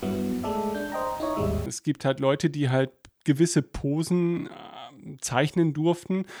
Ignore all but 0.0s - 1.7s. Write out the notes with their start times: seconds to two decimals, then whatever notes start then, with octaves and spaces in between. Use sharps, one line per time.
0.02 G2 F#3 B3 E4
0.43 G#3 A3 A4 D5 E5
0.75 D4 G6
0.92 C5 D#5 G5 A#5
1.20 D#4 E4 C#5 D#5
1.36 G#1 D#2 G3 G#3 E5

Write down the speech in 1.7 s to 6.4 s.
Es gibt halt Leute, die halt gewisse Posen äh, zeichnen durften.